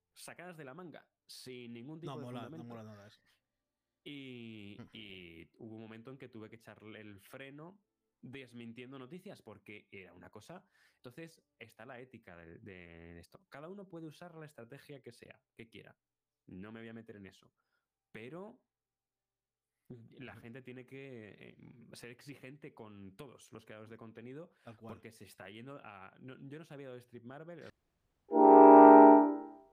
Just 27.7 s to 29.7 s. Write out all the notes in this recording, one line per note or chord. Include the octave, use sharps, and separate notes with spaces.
A3 D4 E4 G4 G#4 A#4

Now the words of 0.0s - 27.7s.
sacadas de la manga, sin ningún tipo de fundamento. No mola nada eso. Y, mm. y, hubo un momento en que tuve que echarle el freno desmintiendo noticias porque era una cosa. Entonces está la ética de, de, esto. Cada uno puede usar la estrategia que sea, que quiera. No me voy a meter en eso. Pero la gente tiene que eh, ser exigente con todos los creadores de contenido porque se está yendo a. yo no sabía de Street Marvel.